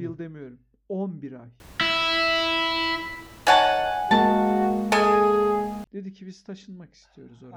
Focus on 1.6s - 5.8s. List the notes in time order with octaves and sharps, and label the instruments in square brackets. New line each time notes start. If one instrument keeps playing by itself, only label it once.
[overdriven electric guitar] E4
[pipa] D#3 C#5 A5 [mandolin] F#5 G#5
[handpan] G#3 A#3 [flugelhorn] F#4 [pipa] A5
[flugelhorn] G#4 [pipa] A4 D#5 [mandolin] G#5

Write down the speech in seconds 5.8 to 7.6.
Dedi ki biz taşınmak istiyoruz oraya.